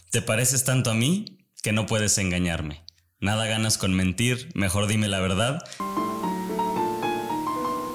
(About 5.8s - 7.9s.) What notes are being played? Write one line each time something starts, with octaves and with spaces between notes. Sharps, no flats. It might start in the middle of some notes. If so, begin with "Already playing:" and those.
Already playing: G3 C6
A2 C6
F#3 A#5
A3
A#5
A#2 A5
A#2 G#5
D#3 A#5
C6
B3
C6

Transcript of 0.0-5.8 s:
Te pareces tanto a mí que no puedes engañarme. Nada ganas con mentir, mejor dime la verdad